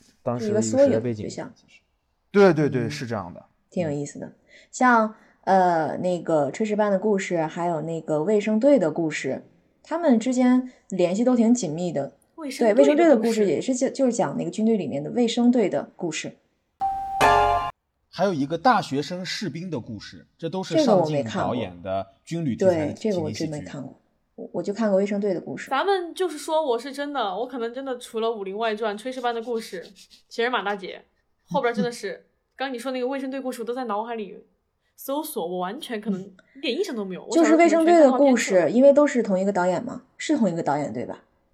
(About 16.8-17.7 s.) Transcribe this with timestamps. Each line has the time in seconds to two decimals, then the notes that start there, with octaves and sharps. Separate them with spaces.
16.81 G5
17.21 F#1 G#4 D5 E5 F5 G#5 A5 C6